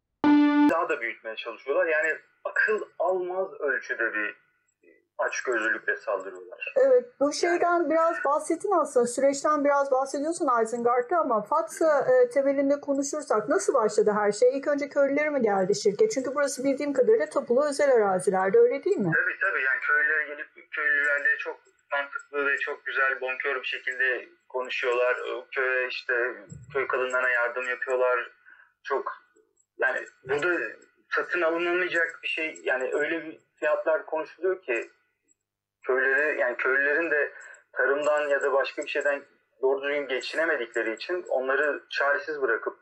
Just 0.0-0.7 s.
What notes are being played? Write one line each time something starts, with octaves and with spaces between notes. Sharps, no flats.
D4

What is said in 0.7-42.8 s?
daha da büyütmeye çalışıyorlar. Yani akıl almaz ölçüde bir açgözlülükle saldırıyorlar. Evet, bu şeyden biraz bahsettin aslında. Süreçten biraz bahsediyorsun Isengard'da ama Fatsa e, temelinde konuşursak nasıl başladı her şey? İlk önce köylülere mi geldi şirket? Çünkü burası bildiğim kadarıyla tapulu özel arazilerde öyle değil mi? Tabii tabii yani köylülere gelip köylülerle çok mantıklı ve çok güzel bonkör bir şekilde konuşuyorlar. Köye işte köy kadınlarına yardım yapıyorlar. Çok yani burada satın alınamayacak bir şey yani öyle bir fiyatlar konuşuluyor ki köyleri yani köylülerin de tarımdan ya da başka bir şeyden doğru düzgün geçinemedikleri için onları çaresiz bırakıp